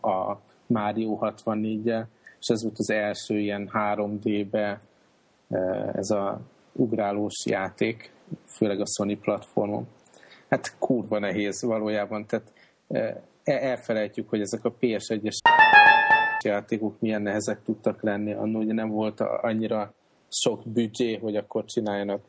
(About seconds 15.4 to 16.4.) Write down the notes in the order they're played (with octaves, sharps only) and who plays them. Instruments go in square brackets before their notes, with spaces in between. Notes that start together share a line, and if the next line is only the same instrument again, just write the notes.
[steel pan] A#5
A5
G#5
A5
A5